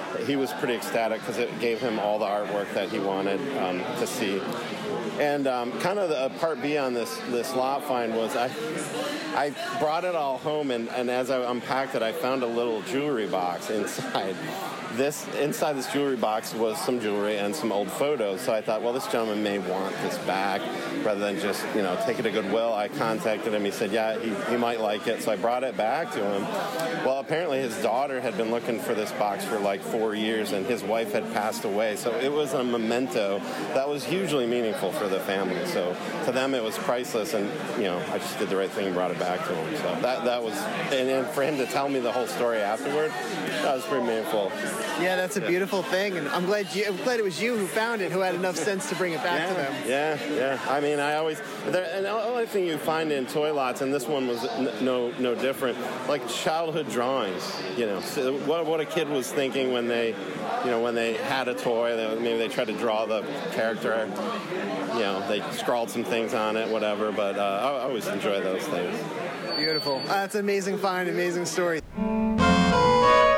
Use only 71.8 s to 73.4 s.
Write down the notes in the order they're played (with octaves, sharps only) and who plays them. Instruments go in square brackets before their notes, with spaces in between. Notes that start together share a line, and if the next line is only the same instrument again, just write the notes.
[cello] G3 A3
[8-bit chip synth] F2 C5 F5 [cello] F#3 F#4
[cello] A#2 D3 [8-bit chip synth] B4
[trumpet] C#5 [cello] D#5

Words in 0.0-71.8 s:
he was pretty ecstatic because it gave him all the artwork that he wanted um, to see. And um, kind of the part B on this this lot find was I I brought it all home, and, and as I unpacked it, I found a little jewelry box inside. This inside this jewelry box was some jewelry and some old photos. So I thought, well, this gentleman may want this back rather than just you know take it to Goodwill. I contacted him. He said, yeah, he, he might like it. So I brought it back to him. Well, apparently his daughter had been looking for this box for like four years, and his wife had passed away. So it was a memento that was hugely meaningful for the family. So to them, it was priceless, and you know, I just did the right thing and brought it back to him. So that that was, and then for him to tell me the whole story afterward, that was pretty meaningful. Yeah, that's a beautiful thing, and I'm glad you. I'm glad it was you who found it, who had enough sense to bring it back to them. Yeah, yeah. I mean, I always there, and the only thing you find in toy lots, and this one was n- no no different, like childhood drawings. You know, so what what a kid was thinking when they, you know, when they had a toy. They, maybe they tried to draw the character. You know, they scrawled some things on it, whatever. But uh, I always enjoy those things. Beautiful. Uh, that's an amazing find, amazing story.